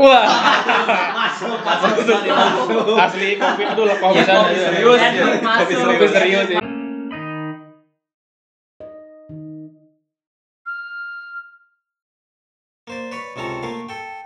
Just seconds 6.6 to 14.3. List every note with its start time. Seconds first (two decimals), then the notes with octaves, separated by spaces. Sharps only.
6.61 A3 A#3 C#4
7.11 D#3 D#4 D#5 B5
8.80 D#5
9.29 D#3
10.65 F6
12.87 A#3 C5 D5
13.11 B4 C#5 D5 B5
13.36 C#2 C3 C#4 A4 A#5
13.63 A3 A#3 A#4 F5
13.89 A4 G5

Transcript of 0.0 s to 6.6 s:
Wah masuk masuk asli kopi aduh lah kopi Ya, serius, ya. Kopi Masuk. kopi serius ya.